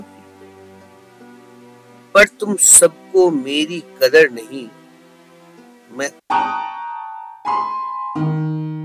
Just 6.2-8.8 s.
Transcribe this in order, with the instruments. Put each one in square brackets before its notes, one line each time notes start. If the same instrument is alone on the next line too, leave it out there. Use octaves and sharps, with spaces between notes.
[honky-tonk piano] G5 A5 A#5 C#6 D#6 F#6
G#5 B5 C6
D#3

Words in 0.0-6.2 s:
भी। पर तुम सबको मेरी कदर नहीं। मैं